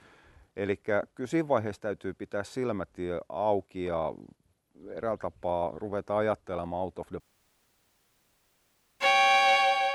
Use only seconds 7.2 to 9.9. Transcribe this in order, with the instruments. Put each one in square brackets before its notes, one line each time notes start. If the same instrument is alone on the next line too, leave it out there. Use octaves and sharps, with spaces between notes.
[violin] C#5 G5